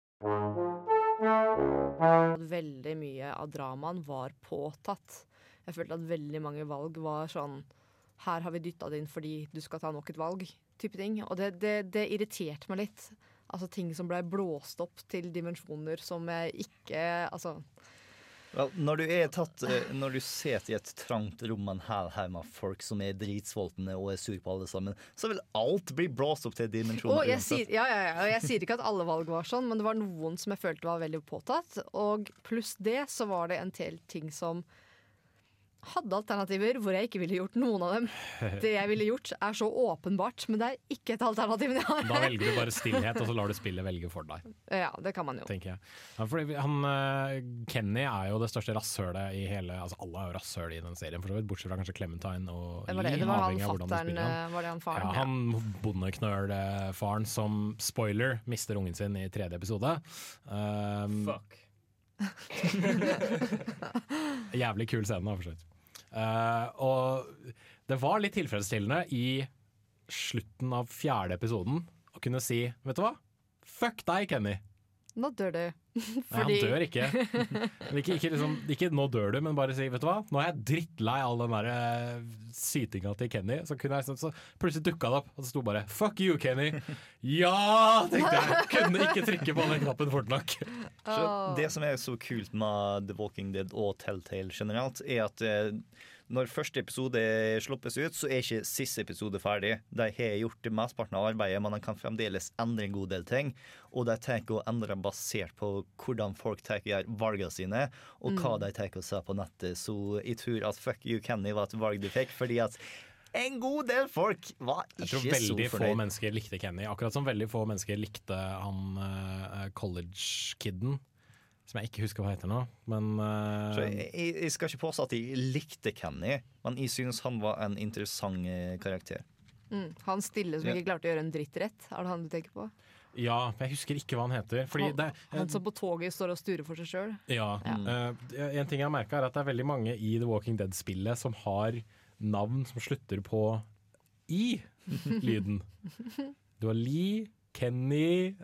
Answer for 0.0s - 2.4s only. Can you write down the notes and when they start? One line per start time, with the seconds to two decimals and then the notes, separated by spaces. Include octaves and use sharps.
0.23 G#2
0.54 F3
0.88 A4
1.21 A3
1.56 C#2
1.99 E3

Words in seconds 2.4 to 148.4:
at veldig mye av dramaen var påtatt. Jeg følte at veldig mange valg var sånn Her har vi dytta det inn fordi du skal ta nok et valg, type ting. Og det, det, det irriterte meg litt. Altså ting som blei blåst opp til dimensjoner som jeg ikke Altså Vel, når, du er tatt, eh, når du sitter i et trangt rom med en hel haug med folk som er dritsultne og er sur på alle sammen, så vil alt bli blåst opp til dimensjoner. Oh, jeg, sier, ja, ja, ja, jeg sier ikke at alle valg var sånn, men det var noen som jeg følte var veldig påtatt. Og pluss det så var det en del ting som hadde alternativer hvor jeg ikke ville gjort noen av dem. Det jeg ville gjort, er så åpenbart, men det er ikke et alternativ jeg har. Da velger du bare stillhet, og så lar du spillet velge for deg. Ja, det kan man jo. tenker jeg. Ja, fordi han, eh, Kenny er jo det største rasshølet i hele Altså Alle er jo rasshøl i den serien, for så vidt, bortsett fra kanskje Clementine og Det var, det, det var han fatteren, han. eh, var det han faren? Ja, han bondeknølfaren som, spoiler, mister ungen sin i tredje episode. Um, Fuck. Jævlig kul scene, for så vidt. Uh, og det var litt tilfredsstillende i slutten av fjerde episoden å kunne si Vet du hva? Fuck deg, Kenny. Nå dør du. Nei, han dør ikke. Ikke, ikke, liksom, ikke 'nå dør du', men bare si 'vet du hva, nå er jeg drittlei all den der eh, sytinga til Kenny'. Så, kunne jeg, så, så plutselig dukka det opp, og det sto bare 'fuck you, Kenny'. Ja! tenkte jeg. Kunne ikke trykke på den knappen fort nok. Så det som er så kult med The Walking Dead og Telltale generelt, er at eh, når første episode sluppes ut, så er ikke siste episode ferdig. De har gjort mesteparten av arbeidet, men de kan fremdeles endre en god del ting. Og de tar å endre basert på hvordan folk tar valgene sine, og hva Mm. de tar å se på nettet. Så jeg tror at Fuck you, Kenny var et valg du fikk, fordi at en god del folk var ikke så fornøyd. Jeg tror veldig få fornøyd. mennesker likte Kenny, akkurat som veldig få mennesker likte han uh, college-kiden. Som jeg ikke husker hva heter nå, men uh... Jeg, jeg skal ikke påstå at jeg likte Kenny, men jeg synes han var en interessant eh, karakter. Mm, han stille som Ja. ikke klarte å gjøre en dritt rett, er det han du tenker på? Ja, jeg husker ikke hva han heter. Fordi han, det, han som på toget står og sturer for seg sjøl? Ja. eh, en ting jeg har merka, er at det er veldig mange i The Walking Dead-spillet som har navn som slutter på i-lyden. Du har Lee, Kenny,